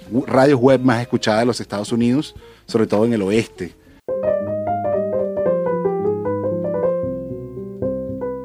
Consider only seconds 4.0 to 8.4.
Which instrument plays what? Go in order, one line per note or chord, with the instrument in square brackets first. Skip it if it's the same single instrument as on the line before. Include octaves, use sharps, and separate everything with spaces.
[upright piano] C5
G3
D#5
D5
G#2
D#5
G#2 F5
D5
G3 D#5
C5
G3 D5
D5
F3 C5
B4
F3
G4
G#2
G#4
G#2 B4
C5
F3
D5
F3 B4
C5
C2
B2
G3
C2 C5
C2
B4